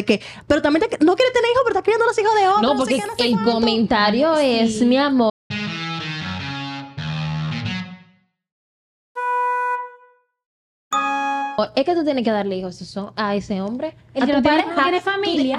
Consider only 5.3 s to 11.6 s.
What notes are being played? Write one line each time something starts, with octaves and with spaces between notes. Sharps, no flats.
G#3
E3
D#3
F#2
C#3
D#2
A#2
F#3
B4
C#4 G#5 D#6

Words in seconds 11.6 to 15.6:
es que tú tienes que darle hijos a eso- a ese hombre. El a que tu no tiene- familia.